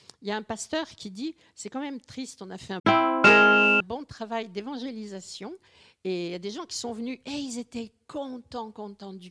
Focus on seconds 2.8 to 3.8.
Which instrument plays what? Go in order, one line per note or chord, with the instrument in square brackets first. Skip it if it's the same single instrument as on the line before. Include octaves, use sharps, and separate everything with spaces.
[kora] C4 E4
[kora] G#3 G#4 A#4 [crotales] F6 E7 F7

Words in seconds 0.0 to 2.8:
il y a un pasteur qui dit c'est quand même triste, on a fait un